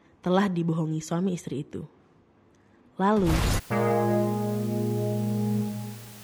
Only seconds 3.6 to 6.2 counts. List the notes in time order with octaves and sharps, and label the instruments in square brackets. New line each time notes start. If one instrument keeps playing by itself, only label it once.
[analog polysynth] A#2 G#3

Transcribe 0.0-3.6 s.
telah dibohongi suami istri itu. Lalu